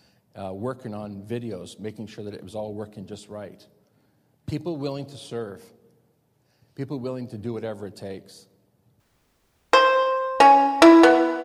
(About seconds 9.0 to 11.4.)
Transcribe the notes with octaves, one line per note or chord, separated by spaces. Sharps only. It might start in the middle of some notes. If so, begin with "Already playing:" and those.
C5
C#4
E4
B3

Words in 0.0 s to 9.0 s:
uh, working on videos, making sure that it was all working just right. People willing to serve, people willing to do whatever it takes.